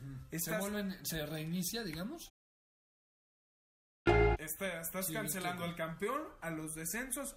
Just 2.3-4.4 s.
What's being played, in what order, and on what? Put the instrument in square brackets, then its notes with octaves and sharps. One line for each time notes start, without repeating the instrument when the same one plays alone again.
[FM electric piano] A1 [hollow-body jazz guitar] F4 G#4 F5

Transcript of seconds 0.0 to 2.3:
Se Estás, vuelven, se reinicia, digamos.